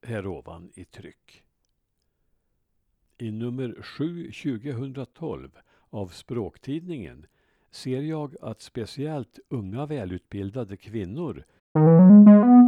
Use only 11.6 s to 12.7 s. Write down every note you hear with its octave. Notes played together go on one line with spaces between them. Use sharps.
D#3
E3
F#3
G#3
G#3
B3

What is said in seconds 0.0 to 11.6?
här ovan i tryck. I nummer 7 2012 av Språktidningen ser jag att speciellt unga välutbildade kvinnor